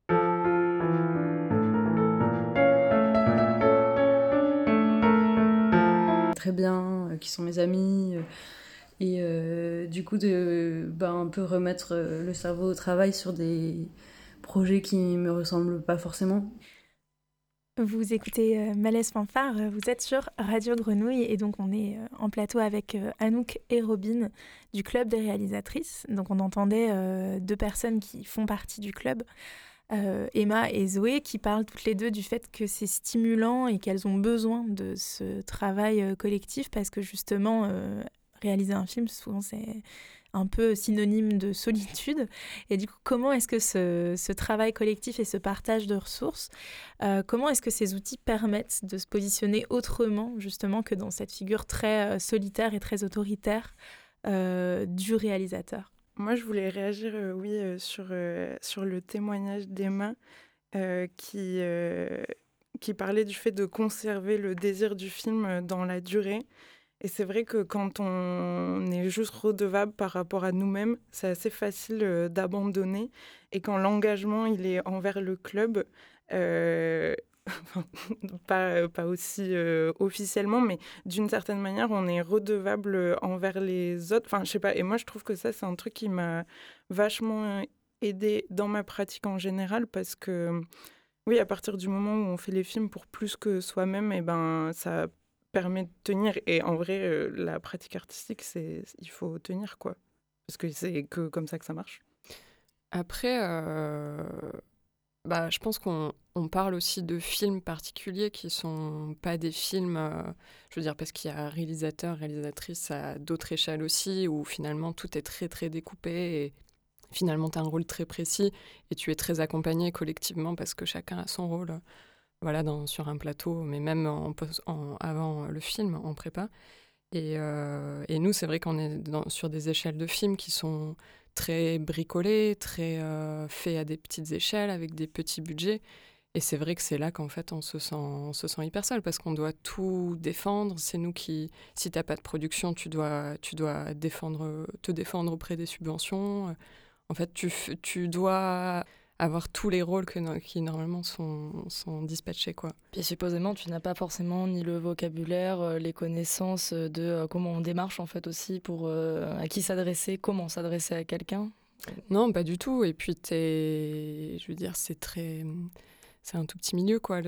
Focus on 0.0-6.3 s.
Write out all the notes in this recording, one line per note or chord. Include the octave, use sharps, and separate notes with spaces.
F3 A4
F4
E3
D4
A2 A4
A#4
E3
A4
A#2 A#4
C#4 F5
A3 E5
E5
A#2
E5
C#4 A4
C#4
D4
A3
A3 A#4
A3
F3
E4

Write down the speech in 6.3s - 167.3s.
très bien, euh, qui sont mes amis. Euh, et euh, du coup, de ben, un peu remettre le cerveau au travail sur des projets qui me ressemblent pas forcément. Vous écoutez euh, Malaise Fanfare, vous êtes sur Radio Grenouille et donc on est euh, en plateau avec euh, Anouk et Robin du Club des réalisatrices. Donc on entendait deux personnes qui font partie du club, Emma et Zoé, qui parlent toutes les deux du fait que c'est stimulant et qu'elles ont besoin de ce travail collectif parce que justement réaliser un film, souvent c'est un peu synonyme de solitude. Et du coup, comment est-ce que ce, travail collectif et ce partage de ressources, euh, comment est-ce que ces outils permettent de se positionner autrement, justement, que dans cette figure très euh, solitaire et très autoritaire euh, du réalisateur? Moi, je voulais réagir, oui, sur, sur le témoignage d'Emma qui, qui parlait du fait de conserver le désir du film dans la durée. Et c'est vrai que quand on est juste redevable par rapport à nous-mêmes, c'est assez facile euh, d'abandonner. Et quand l'engagement, il est envers le club, euh, pas, pas aussi euh, officiellement, mais d'une certaine manière, on est redevable envers les autres. Enfin, je sais pas. Et moi, je trouve que ça, c'est un truc qui m'a vachement aidé dans ma pratique en général parce que. Oui, à partir du moment où on fait les films pour plus que soi-même, et eh ben ça permet de tenir. Et en vrai, euh, la pratique artistique, c'est il faut tenir, quoi. Parce que c'est que comme ça que ça marche. Après, euh, bah, je pense qu'on on parle aussi de films particuliers qui sont pas des films, euh, je veux dire, parce qu'il y a réalisateur, réalisatrice à d'autres échelles aussi, où finalement tout est très très découpé et finalement tu as un rôle très précis et tu es très accompagné collectivement parce que chacun a son rôle voilà, sur un plateau, mais même en, avant le film, en prépa. Et, euh, et nous, c'est vrai qu'on est sur des échelles de films qui sont très bricolées, très euh, faits à des petites échelles, avec des petits budgets. Et c'est vrai que c'est là qu'en fait on se sent, on se sent hyper seul parce qu'on doit tout défendre. C'est nous qui, si t'as pas de production, tu dois, tu dois défendre, te défendre auprès des subventions. En fait, tu, tu dois avoir tous les rôles que, qui normalement sont, sont dispatchés. Quoi. Puis supposément, tu n'as pas forcément ni le vocabulaire, euh, les connaissances de euh, comment on démarche en fait aussi pour euh, à qui s'adresser, comment s'adresser à quelqu'un. Non, pas du tout. Et puis, es, je veux dire, c'est très c'est un tout petit milieu, quoi,